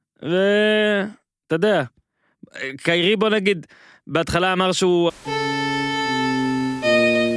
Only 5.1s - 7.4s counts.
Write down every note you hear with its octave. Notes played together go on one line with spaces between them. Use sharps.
C#3 A4
C3
A#2 D#5